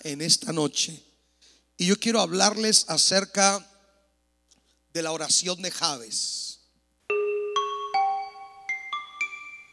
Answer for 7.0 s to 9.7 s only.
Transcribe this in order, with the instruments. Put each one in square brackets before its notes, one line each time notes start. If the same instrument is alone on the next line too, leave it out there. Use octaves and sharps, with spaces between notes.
[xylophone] G#4
C#6
G5
C7
D6
D7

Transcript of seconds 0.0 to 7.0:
en esta noche. Y yo quiero hablarles acerca de la oración de Javes.